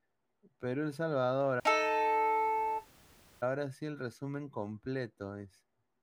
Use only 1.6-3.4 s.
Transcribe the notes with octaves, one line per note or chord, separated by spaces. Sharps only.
D#4 A4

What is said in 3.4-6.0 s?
Ahora sí el resumen completo es.